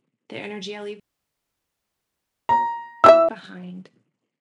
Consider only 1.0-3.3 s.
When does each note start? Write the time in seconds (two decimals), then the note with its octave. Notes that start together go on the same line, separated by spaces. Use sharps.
2.49 A#5
3.04 E3 F4 E5 E6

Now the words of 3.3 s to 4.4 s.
behind,